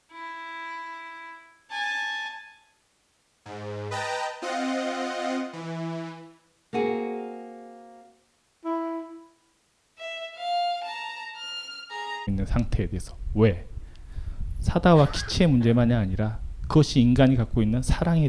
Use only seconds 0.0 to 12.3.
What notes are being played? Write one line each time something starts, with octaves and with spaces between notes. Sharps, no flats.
E4
G#5 A5
G#2
B4 D#5 G5 A5 A#5
C4 F4 D#5 F#5
E3
A#3 C4 F#4 G#4
E4
E5
F5
A5 A#5
F6
G#4 A#5